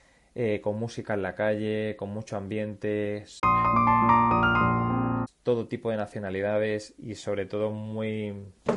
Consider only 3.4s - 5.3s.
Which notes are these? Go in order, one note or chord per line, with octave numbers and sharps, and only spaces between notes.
A#1 C6 D#6
C6 D#6
A#2 D6
A5 C6
A#2
A#5 D6
A#1 D#6
F6
C6 D#6
A#1
C4